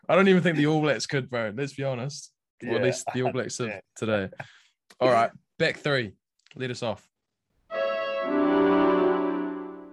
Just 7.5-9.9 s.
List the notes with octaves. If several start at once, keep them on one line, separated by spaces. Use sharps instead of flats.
C#5 E5
F#3 C4 D4 E4 F#4 G4